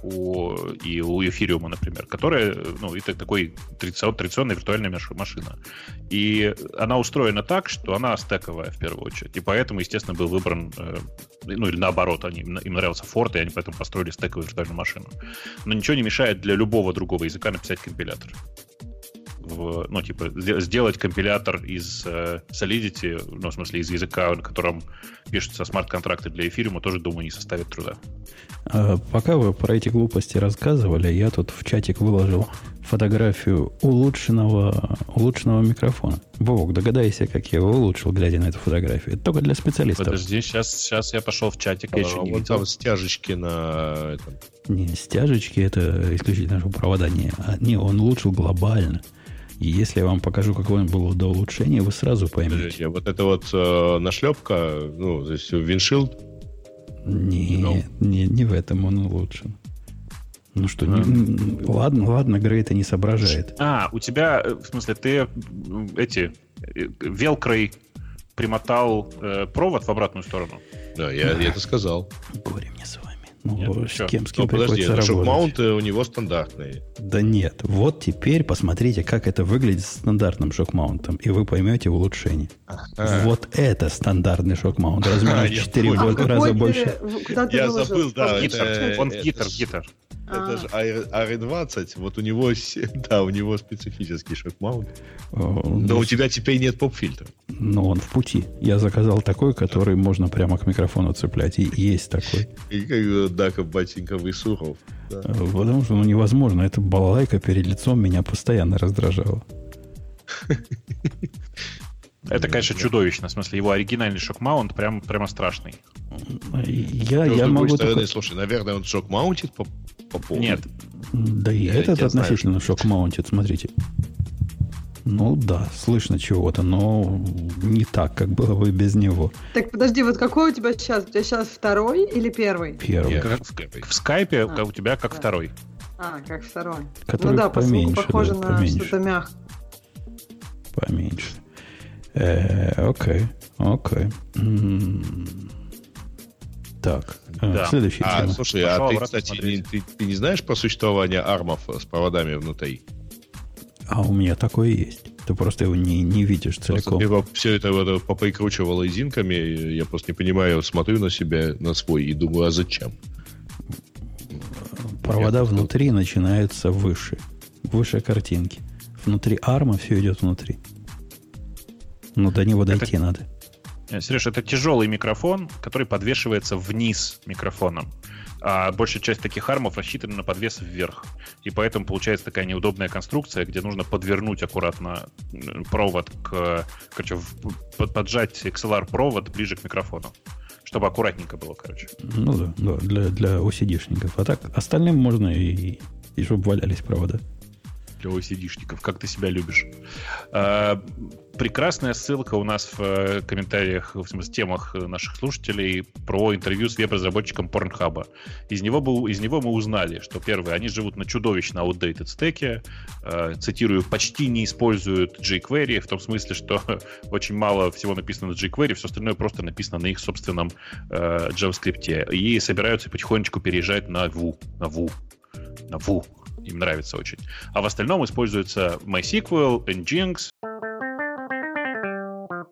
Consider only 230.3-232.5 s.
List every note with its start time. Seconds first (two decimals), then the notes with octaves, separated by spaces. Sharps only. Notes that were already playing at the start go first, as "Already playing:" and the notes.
230.43 A3
230.62 A3
230.81 C4
230.99 D4
231.18 C4
231.30 C4
231.43 D#4
231.56 D4
231.65 C4
231.75 A3
231.83 G3
232.30 F3